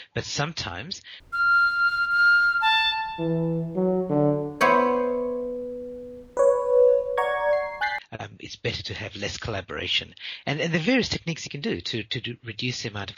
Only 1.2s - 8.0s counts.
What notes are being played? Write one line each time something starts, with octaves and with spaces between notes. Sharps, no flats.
F6
F6
A5
E3
F#3
D3
B3 E4 C5 C#5
B4 C#5
D5 F#5 A#5 C#6 G#6
C7
G#5 F#6 G6 A6 B6 C7